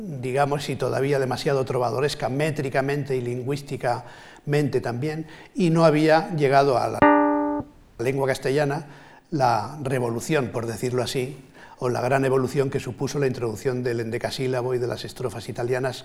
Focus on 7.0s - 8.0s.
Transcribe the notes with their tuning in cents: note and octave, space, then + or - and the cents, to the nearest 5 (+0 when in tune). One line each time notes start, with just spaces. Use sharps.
D4 +0 G#4 -35 A#5 +0